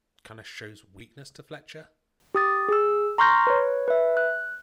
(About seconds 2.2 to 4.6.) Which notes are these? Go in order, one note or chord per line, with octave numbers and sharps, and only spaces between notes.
G4 D#6 A6
G#4 E6
A#5 C6 C#6 F6 G6 A#6
B4 C#5
B4 E5
F#6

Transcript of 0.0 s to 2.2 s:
kind of shows weakness to Fletcher,